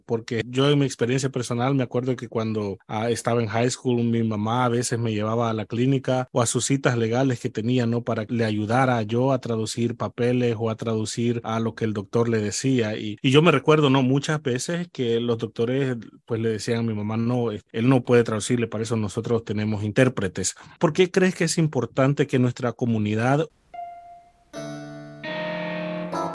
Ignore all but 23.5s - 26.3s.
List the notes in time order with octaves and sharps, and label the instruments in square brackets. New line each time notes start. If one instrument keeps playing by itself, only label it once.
[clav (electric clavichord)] F5
[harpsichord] D3 A3 D4
[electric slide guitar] F3 D#4
[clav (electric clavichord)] F#2 E4 [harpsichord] E3 F4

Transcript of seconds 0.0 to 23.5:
porque yo en mi experiencia personal me acuerdo que cuando uh, estaba en high school, mi mamá a veces me llevaba a la clínica o a sus citas legales que tenía, ¿no? Para que le ayudara yo a traducir papeles o a traducir a lo que el doctor le decía. Y, y yo me recuerdo, ¿no? Muchas veces que los doctores pues le decían a mi mamá, no, él no puede traducirle, para eso nosotros tenemos intérpretes. ¿Por qué crees que es importante que nuestra comunidad